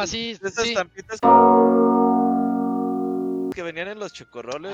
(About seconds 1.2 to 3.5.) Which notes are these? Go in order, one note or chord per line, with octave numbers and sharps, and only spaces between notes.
F#2 B2 A#3